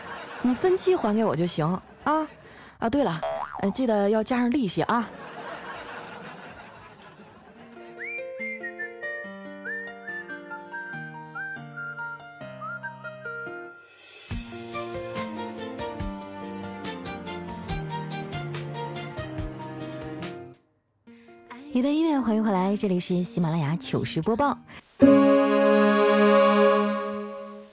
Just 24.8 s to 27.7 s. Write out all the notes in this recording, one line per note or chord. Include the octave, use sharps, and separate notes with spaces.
G#3 C#4 C#5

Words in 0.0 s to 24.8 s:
你分期还给我就行啊啊！对了，呃，记得要加上利息啊。欢迎回来，这里是喜马拉雅糗事播报。